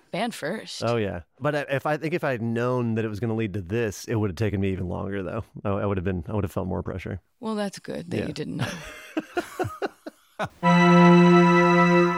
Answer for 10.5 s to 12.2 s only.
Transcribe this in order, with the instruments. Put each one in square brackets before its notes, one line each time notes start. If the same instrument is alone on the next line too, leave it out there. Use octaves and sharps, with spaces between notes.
[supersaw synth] F3 B5 E6 B6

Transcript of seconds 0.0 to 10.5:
Band first. Oh yeah, but I- if I think if I had known that it was going to lead to this, it would have taken me even longer. Though I, I would have been, I would have felt more pressure. Well, that's good that Yeah. you didn't know.